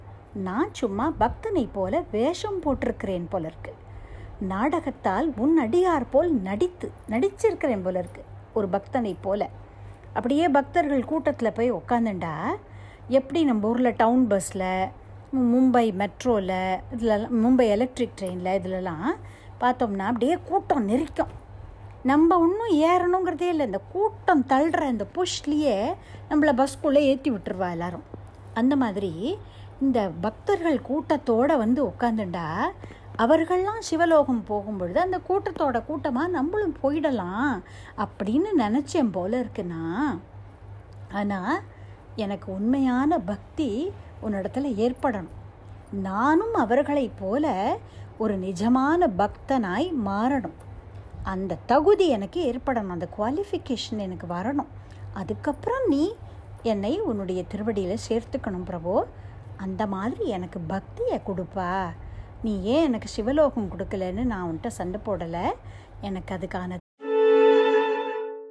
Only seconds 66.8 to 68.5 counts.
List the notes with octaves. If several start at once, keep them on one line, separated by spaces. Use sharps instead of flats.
C#4 A4 B4 A5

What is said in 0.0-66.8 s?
நான் சும்மா பக்தனை போல வேஷம் போட்டிருக்கிறேன் போல இருக்கு. நாடகத்தால் உன் அடியார் போல் நடித்து நடிச்சிருக்கிறேன் போல இருக்கு. ஒரு பக்தனை போல. அப்படியே பக்தர்கள் கூட்டத்தில் போய் உக்காந்துண்டா எப்படி நம்ம ஊரில் டவுன் பஸ்ஸில் மும்பை மெட்ரோவில் இதிலலாம் மும்பை எலக்ட்ரிக் ட்ரெயினில் இதிலலாம் பார்த்தோம்னா அப்படியே கூட்டம் நெரிக்கும். நம்ம இன்னும் ஏறணுங்கிறதே இல்லை. இந்த கூட்டம் தள்ளுற இந்த புஷ்லேயே நம்மளை பஸ்க்குள்ளே ஏற்றி விட்டுருவா எல்லோரும். அந்த மாதிரி இந்த பக்தர்கள் கூட்டத்தோடு வந்து உட்காந்துண்டா அவர்கள்லாம் சிவலோகம் போகும்பொழுது அந்த கூட்டத்தோட கூட்டமாக நம்மளும் போயிடலாம் அப்படின்னு நினச்சேன் போல இருக்குன்னா. ஆனால் எனக்கு உண்மையான பக்தி உன்னிடத்துல ஏற்படணும். நானும் அவர்களைப் போல ஒரு நிஜமான பக்தனாய் மாறணும். அந்த தகுதி எனக்கு ஏற்படணும் அந்த குவாலிஃபிகேஷன் எனக்கு வரணும். அதுக்கப்புறம் நீ என்னை உன்னுடைய திருவடியில் சேர்த்துக்கணும் பிரபு. அந்த மாதிரி எனக்கு பக்தியை கொடுப்பா. நீ ஏன் எனக்கு சிவலோகம் கொடுக்கலன்னு நான் உன்ட்ட சண்டை போடலை? எனக்கு அதுக்கான